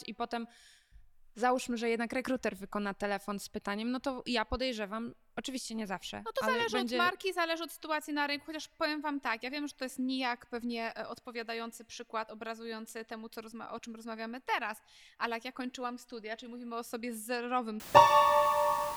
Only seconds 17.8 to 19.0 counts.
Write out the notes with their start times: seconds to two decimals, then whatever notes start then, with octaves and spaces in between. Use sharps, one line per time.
17.95 D5 A5 A#5 C#6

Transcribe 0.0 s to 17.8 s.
I potem załóżmy, że jednak rekruter wykona telefon z pytaniem, no to ja podejrzewam, oczywiście nie zawsze. No to ale zależy będzie... od marki, zależy od sytuacji na rynku, chociaż powiem wam tak, ja wiem, że to jest nijak pewnie e, odpowiadający przykład, obrazujący temu, co o czym rozmawiamy teraz, ale jak ja kończyłam studia, czyli mówimy o osobie z zerowym